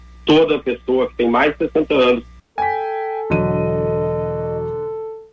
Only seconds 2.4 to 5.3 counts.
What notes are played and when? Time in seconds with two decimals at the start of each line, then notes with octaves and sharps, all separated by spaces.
2.58 A4 G5 G#5 B6
3.30 E1 D3 F#3 D#5 D#7